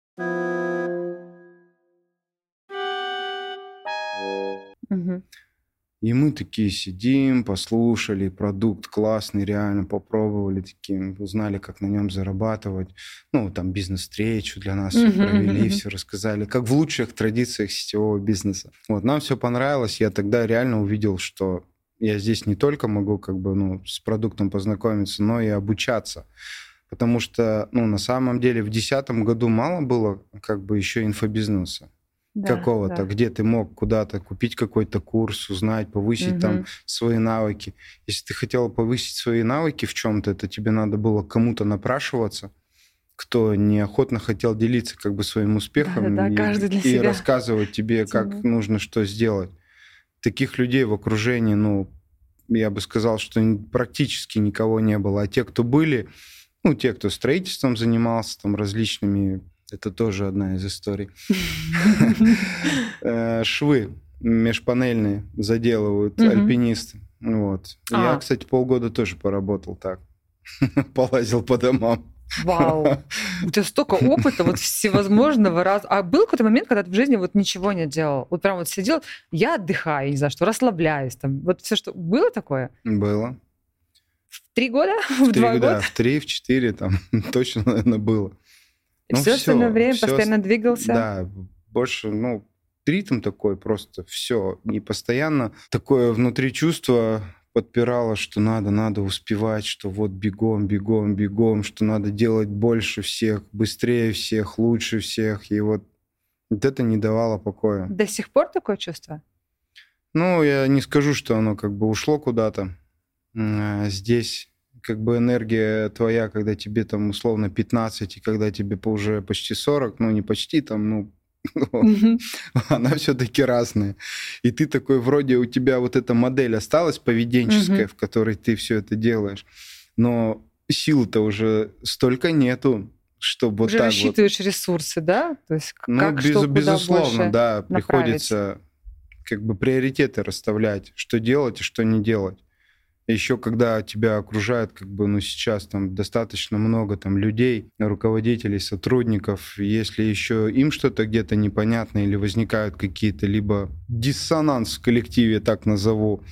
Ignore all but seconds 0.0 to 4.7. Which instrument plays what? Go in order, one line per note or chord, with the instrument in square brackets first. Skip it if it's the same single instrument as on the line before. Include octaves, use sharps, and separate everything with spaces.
[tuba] F3 [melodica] B3 E4
[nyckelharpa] G4 F#5
[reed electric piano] D#5 A#5 G#6 [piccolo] G#5
[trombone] G2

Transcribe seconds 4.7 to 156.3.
Угу. И мы такие сидим, послушали, продукт классный, реально попробовали, такие, узнали, как на нем зарабатывать. Ну, там бизнес-встречу для нас все провели, все рассказали, как в лучших традициях сетевого бизнеса. Вот, нам все понравилось. Я тогда реально увидел, что я здесь не только могу как бы, ну, с продуктом познакомиться, но и обучаться. Потому что, ну, на самом деле в 2010 году мало было как бы еще инфобизнеса да, какого-то, да. где ты мог куда-то купить какой-то курс, узнать, повысить угу. там свои навыки. Если ты хотел повысить свои навыки в чем-то, это тебе надо было кому-то напрашиваться, кто неохотно хотел делиться как бы своим успехом да, да, для и, и рассказывать тебе, как Тему. нужно что сделать. Таких людей в окружении, ну, я бы сказал, что практически никого не было. А те, кто были, ну, те, кто строительством занимался, там, различными это тоже одна из историй. Э, швы межпанельные заделывают альпинисты. Вот. Я, а. кстати, полгода тоже поработал так. Полазил по домам. Вау, у тебя столько опыта вот всевозможного раз. А был какой-то момент, когда ты в жизни вот ничего не делал? Вот прям вот сидел, я отдыхаю, не знаю, что расслабляюсь. Там. Вот все, что... Было такое? Было. В три года? В, в три, два да, года? в три, в четыре там точно, наверное, было. Ну, все, все остальное время все, постоянно двигался? Да, больше, ну, ритм такой просто, все. И постоянно такое внутри чувство подпирало, что надо, надо успевать, что вот бегом, бегом, бегом, что надо делать больше всех, быстрее всех, лучше всех. И вот, вот это не давало покоя. До сих пор такое чувство? Ну, я не скажу, что оно как бы ушло куда-то. А здесь как бы энергия твоя, когда тебе там условно 15, и когда тебе уже почти 40, ну не почти там, ну она все-таки разная. И ты такой, вроде у тебя вот эта модель осталась поведенческая, в которой ты все это делаешь, но сил-то уже столько нету, чтобы уже вот так рассчитываешь вот... ресурсы, да? То есть ну, как без, что, безусловно, да, направить. приходится как бы приоритеты расставлять, что делать и что не делать. Еще когда тебя окружает, как бы, ну, сейчас там достаточно много там людей, руководителей, сотрудников, если еще им что-то где-то непонятно или возникают какие-то либо диссонанс в коллективе, так назову,